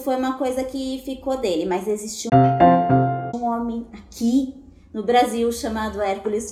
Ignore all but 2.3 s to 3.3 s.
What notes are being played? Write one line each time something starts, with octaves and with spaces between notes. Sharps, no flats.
C3 F5
F3 C4 F5
C3 F5